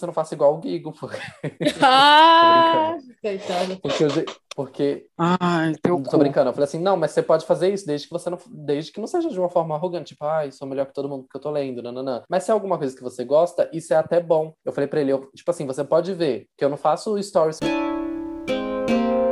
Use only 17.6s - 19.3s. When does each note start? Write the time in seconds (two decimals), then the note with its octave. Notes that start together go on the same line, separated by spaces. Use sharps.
17.62 D4 E4 C#5 G#5
18.48 G#3 C4 G5
18.88 A#3 C4 G4 C5